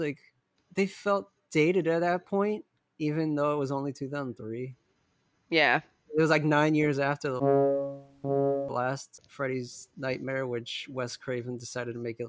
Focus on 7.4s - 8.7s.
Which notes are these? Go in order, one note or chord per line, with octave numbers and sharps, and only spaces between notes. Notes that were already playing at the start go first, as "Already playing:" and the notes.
Already playing: C#3
C#3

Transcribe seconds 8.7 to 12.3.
last Freddy's Nightmare, which Wes Craven decided to make it